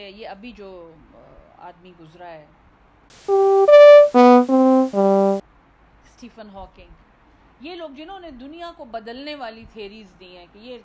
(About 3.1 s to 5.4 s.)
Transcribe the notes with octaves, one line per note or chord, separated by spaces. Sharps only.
G4
D5
B3
C4
G3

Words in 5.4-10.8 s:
اسٹیفن ہاکنگ، یہ لوگ جنہوں نے دنیا کو بدلنے والی تھیریز دی ہیں کہ یہ